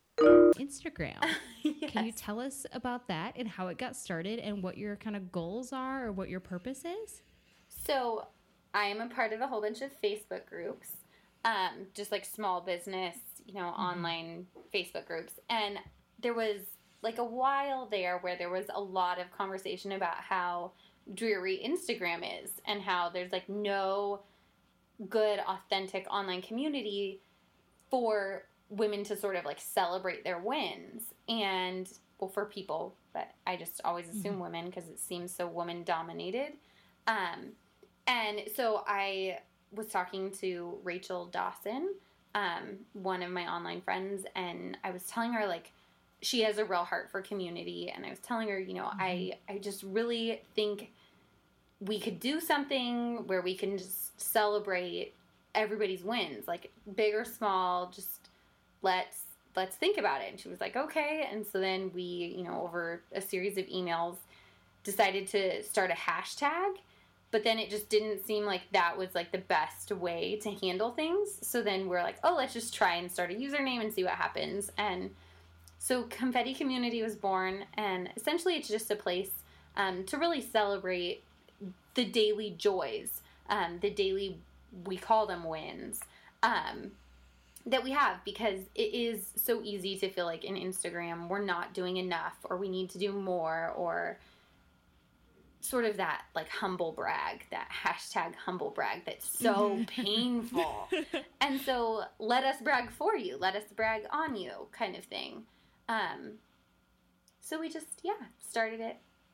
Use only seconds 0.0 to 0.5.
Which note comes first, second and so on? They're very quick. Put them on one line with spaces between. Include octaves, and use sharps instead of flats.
A#4 D#4 D5 F4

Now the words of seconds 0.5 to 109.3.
Instagram. Can you tell us about that and how it got started and what your kind of goals are or what your purpose is? So, I am a part of a whole bunch of Facebook groups, um, just like small business, you know, online Facebook groups. And there was like a while there where there was a lot of conversation about how dreary Instagram is and how there's like no good, authentic online community for women to sort of like celebrate their wins. And well for people but i just always assume women because it seems so woman dominated um, and so i was talking to rachel dawson um, one of my online friends and i was telling her like she has a real heart for community. And i was telling her you know i i just really think we could do something where we can just celebrate everybody's wins like big or small just let's let's think about it. And she was like okay. And so then we you know over a series of emails decided to start a hashtag but then it just didn't seem like that was like the best way to handle things. So then we're like oh let's just try and start a username and see what happens. And so confetti community was born and essentially it's just a place um, to really celebrate the daily joys um, the daily we call them wins um, that we have because it is so easy to feel like in instagram we're not doing enough or we need to do more or sort of that like humble brag that hashtag humble brag that's so painful. And so let us brag for you let us brag on you kind of thing. Um, so we just yeah started it.